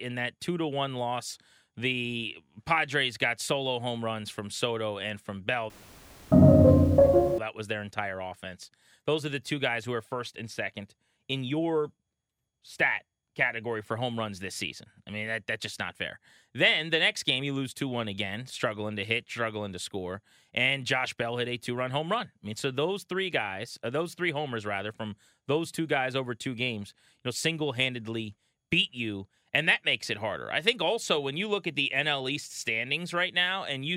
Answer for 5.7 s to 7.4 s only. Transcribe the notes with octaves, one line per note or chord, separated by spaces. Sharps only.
G1 F2 C#3 D#5
D#5
C#5
C5
C#5
F4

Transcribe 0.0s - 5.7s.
In that two to one loss the Padres got solo home runs from Soto and from Bell.